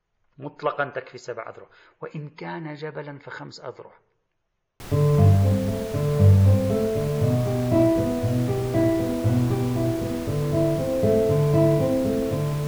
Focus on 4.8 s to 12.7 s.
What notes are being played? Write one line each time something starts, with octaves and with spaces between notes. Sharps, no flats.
D3
G2
C4
A3
D3
G2
C4
A3
D3
B2
G4
E4
B3
B2
G4
E4
B3
B2
G4
E4
B3
D3
E4
C4
A3
D3
E4
C4
A3
D3